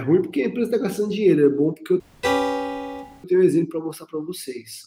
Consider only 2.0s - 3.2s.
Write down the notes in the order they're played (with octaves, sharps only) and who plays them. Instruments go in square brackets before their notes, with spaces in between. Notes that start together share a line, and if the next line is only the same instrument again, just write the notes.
[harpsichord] C#4 G4 B4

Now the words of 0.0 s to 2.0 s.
ruim porque a empresa está gastando dinheiro, é bom porque eu